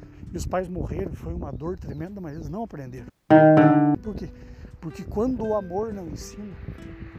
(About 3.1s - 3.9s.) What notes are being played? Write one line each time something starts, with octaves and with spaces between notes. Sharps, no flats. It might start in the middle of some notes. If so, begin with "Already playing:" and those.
D#3
D3